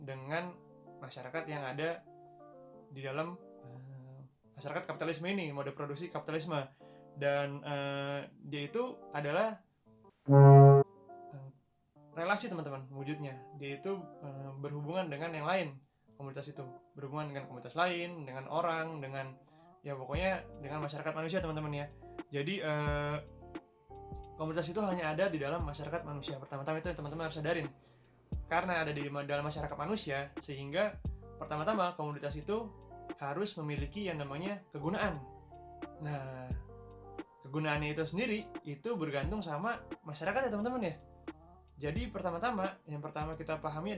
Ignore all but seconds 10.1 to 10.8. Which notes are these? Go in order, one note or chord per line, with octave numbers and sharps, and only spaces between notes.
C#3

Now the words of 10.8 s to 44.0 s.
uh, relasi teman-teman wujudnya. Dia itu uh, berhubungan dengan yang lain komunitas itu. Berhubungan dengan komunitas lain dengan orang dengan ya pokoknya dengan masyarakat manusia teman-teman ya. Jadi uh, komunitas itu hanya ada di dalam masyarakat manusia. Pertama-tama itu teman-teman harus sadarin karena ada di dalam masyarakat manusia sehingga pertama-tama komunitas itu harus memiliki yang namanya kegunaan nah kegunaannya itu sendiri itu bergantung sama masyarakat ya teman-teman ya jadi pertama-tama yang pertama kita pahami